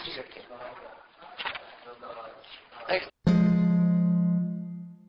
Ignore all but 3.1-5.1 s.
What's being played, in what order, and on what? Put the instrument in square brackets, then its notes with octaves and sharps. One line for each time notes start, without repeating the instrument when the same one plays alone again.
[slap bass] F3 G#3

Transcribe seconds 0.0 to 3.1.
в суке. Их